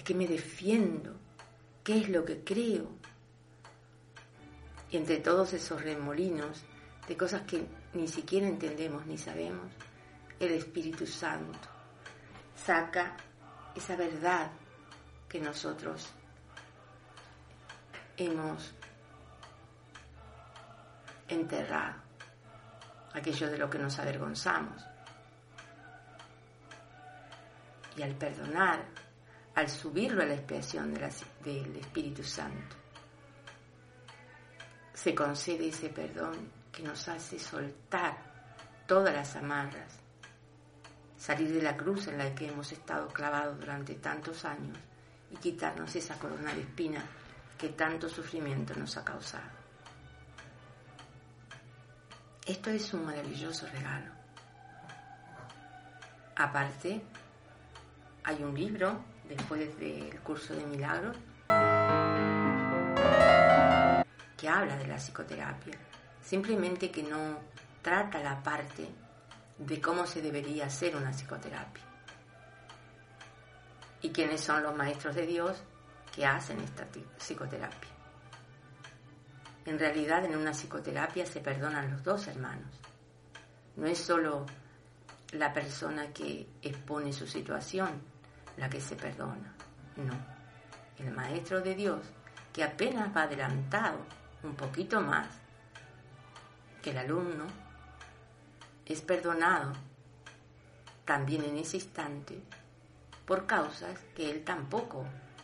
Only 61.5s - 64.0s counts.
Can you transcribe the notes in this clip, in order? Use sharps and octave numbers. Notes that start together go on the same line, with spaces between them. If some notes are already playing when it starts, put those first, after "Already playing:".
Already playing: G#2 D#3 G#3 E5
G#2
D#3
G#3
C3
F3
C#5
E2 D5
D#5
E5
E2 F5
F#5
C3
F5
F3